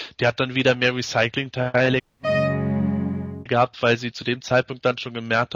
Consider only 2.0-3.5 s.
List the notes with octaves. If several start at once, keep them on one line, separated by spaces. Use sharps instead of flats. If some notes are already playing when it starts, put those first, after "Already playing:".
F#2 C#3 G#3 D#5